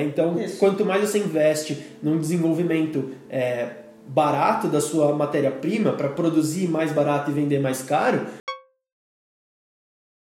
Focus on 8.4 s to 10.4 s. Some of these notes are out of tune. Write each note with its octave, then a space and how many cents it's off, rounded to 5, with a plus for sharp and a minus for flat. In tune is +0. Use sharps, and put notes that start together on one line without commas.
C5 +0 C#6 +5